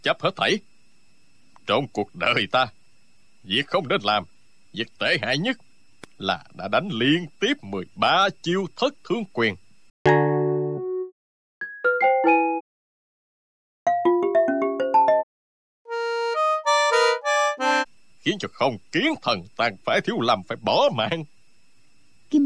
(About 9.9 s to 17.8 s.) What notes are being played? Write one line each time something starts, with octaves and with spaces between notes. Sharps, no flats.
D3 F#4 G#5 A#5
G#6
B4 F6
C5 G5 C7
E4 B4 G#5 D#7
F5
F4
G4
E5
C#4
G4
C5
A5
D#5
A#4
D#5
D5 A#5
A#4 B4 D#5
D5 G#5
C4 D4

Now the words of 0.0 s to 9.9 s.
chấp hết thảy. Trong cuộc đời ta việc không nên làm việc tệ hại nhất là đã đánh liên tiếp 13 chiêu thất thương quyền